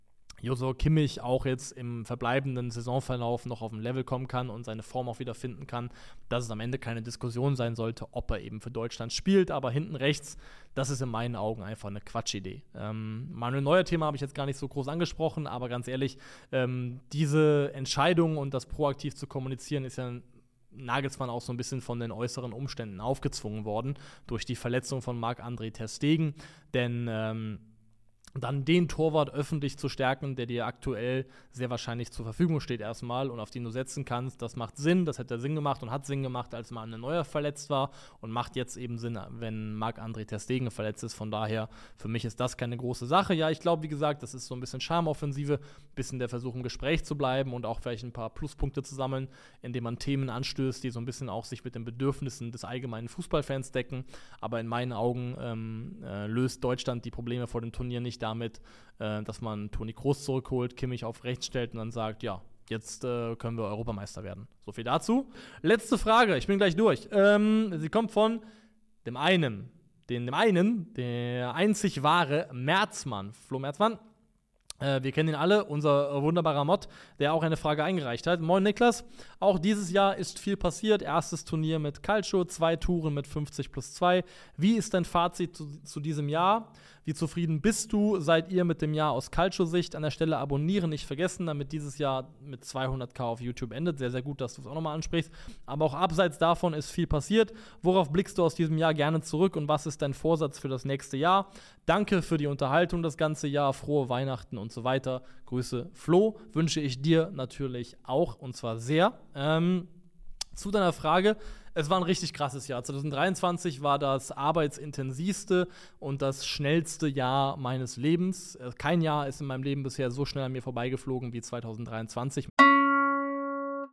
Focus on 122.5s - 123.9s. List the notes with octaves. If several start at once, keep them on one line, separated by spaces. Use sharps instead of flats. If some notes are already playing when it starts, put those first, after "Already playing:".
C#4